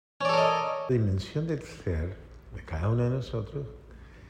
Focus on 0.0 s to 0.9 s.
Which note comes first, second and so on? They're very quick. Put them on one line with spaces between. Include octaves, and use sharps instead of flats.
C#4 D5 A4 A#4 D#5